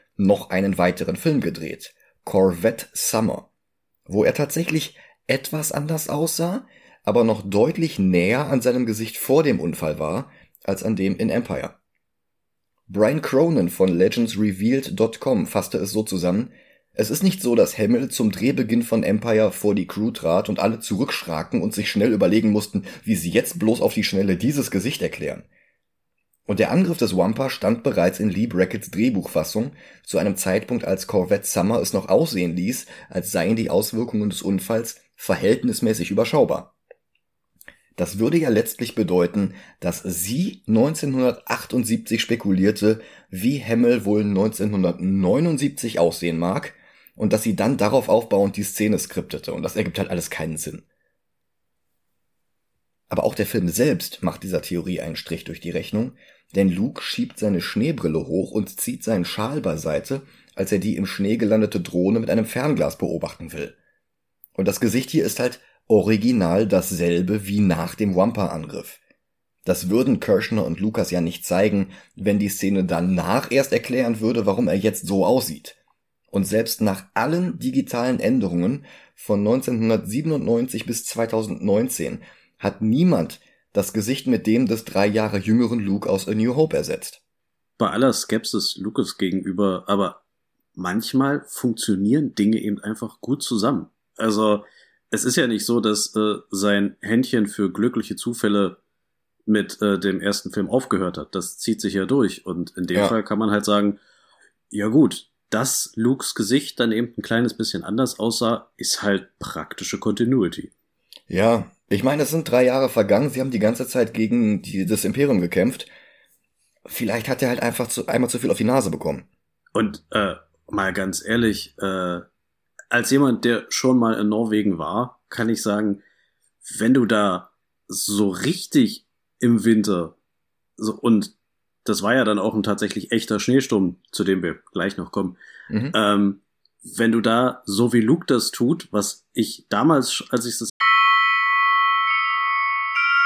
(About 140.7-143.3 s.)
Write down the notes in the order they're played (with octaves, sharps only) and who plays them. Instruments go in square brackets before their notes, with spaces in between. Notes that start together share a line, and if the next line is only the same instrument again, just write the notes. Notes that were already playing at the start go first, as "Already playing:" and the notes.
[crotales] C#6 E6 A#6 B6 C#7 G7
D#6 C#7
F6 D7 F7